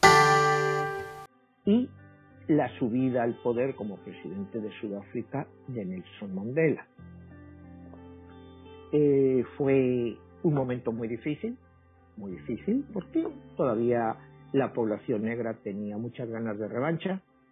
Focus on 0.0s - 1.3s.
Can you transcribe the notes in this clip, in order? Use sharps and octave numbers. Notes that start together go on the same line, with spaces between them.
D3 D4 G4 A6 B6